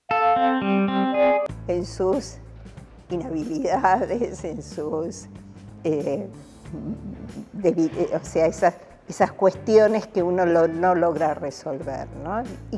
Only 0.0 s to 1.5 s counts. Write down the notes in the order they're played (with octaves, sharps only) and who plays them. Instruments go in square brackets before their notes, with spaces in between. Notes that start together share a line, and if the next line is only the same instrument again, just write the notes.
[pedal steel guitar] A4 [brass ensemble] F5
[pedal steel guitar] C4
G3
C4
[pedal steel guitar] G#4 [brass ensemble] D5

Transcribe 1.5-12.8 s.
en sus inhabilidades, en sus, eh, o sea, esas esas cuestiones que uno no logra resolver, ¿no? y